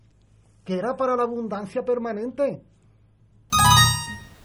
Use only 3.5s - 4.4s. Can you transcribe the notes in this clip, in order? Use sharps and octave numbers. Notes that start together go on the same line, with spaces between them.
D#6
G#5
B5
D#6
A#5